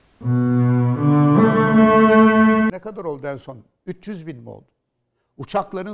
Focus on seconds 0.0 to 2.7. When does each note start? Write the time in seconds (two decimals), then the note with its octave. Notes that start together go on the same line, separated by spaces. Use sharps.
0.23 B2
0.99 D3
1.38 A3
1.76 A3